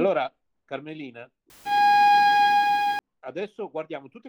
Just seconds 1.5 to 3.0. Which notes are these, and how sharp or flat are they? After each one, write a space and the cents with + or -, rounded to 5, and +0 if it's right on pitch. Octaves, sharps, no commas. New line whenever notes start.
G#5 -25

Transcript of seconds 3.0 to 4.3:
adesso guardiamo tutte